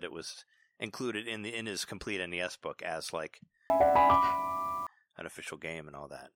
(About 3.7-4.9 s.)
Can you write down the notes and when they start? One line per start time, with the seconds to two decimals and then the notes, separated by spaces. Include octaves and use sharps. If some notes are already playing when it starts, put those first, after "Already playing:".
Already playing: E5 G#5 B5
3.80 D5 F#5
3.95 G#5 B5
4.10 B5 D6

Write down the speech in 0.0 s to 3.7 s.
it was included in the in his complete NES book as like